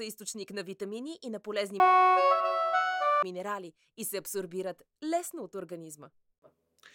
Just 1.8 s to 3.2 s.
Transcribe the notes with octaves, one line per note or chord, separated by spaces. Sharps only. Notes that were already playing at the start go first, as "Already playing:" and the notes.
Already playing: F#4
C#5
E5
E5
F#5
D5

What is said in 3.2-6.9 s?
минерали и се абсорбират лесно от организма.